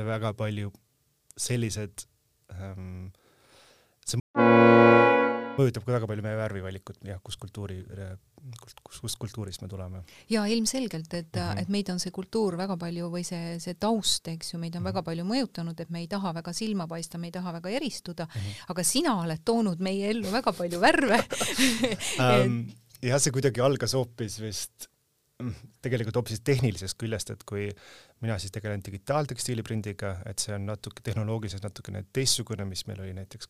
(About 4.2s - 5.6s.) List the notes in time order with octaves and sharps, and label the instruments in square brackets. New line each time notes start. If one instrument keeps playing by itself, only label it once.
[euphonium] A#2 [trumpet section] C#4 B4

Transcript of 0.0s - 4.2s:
see väga palju sellised ähm, see